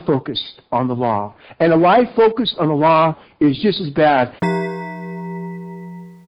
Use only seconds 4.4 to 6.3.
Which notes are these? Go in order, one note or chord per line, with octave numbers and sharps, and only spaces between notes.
F3 G4 A#5 B6